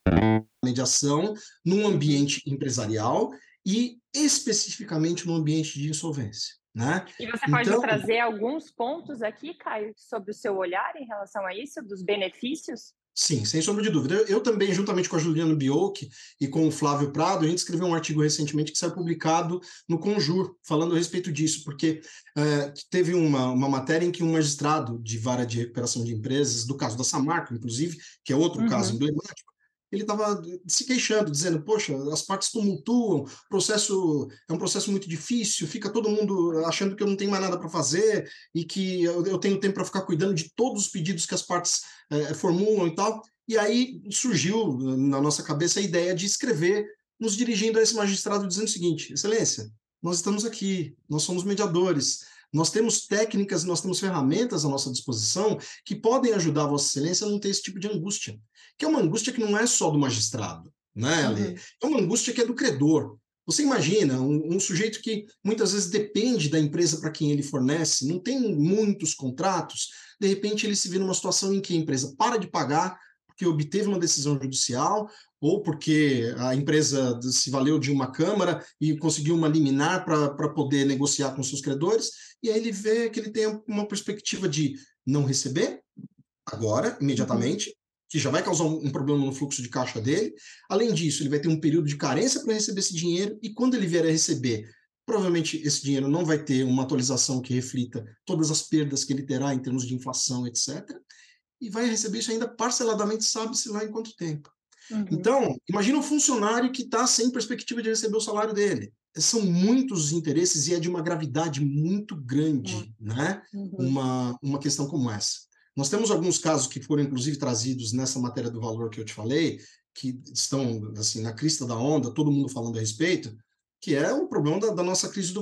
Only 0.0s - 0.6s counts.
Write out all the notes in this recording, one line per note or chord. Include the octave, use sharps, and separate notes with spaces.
F#2
E2
G2
A2